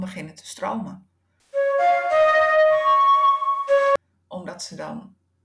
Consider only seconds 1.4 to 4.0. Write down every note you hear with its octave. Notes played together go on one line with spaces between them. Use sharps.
C#5
F5
D#5
C#6
C#5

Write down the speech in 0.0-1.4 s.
beginnen te stromen.